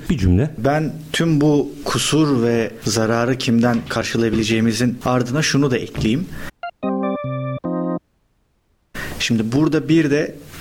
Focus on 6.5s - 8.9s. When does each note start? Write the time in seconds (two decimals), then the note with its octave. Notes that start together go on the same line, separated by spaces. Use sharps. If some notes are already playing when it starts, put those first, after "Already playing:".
6.63 F5
6.83 G3 C4 D#5
7.03 D5
7.24 C3
7.64 F3 C4 D#4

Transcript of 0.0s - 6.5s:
Bir cümle. Ben tüm bu kusur ve zararı kimden karşılayabileceğimizin ardına şunu da ekleyeyim.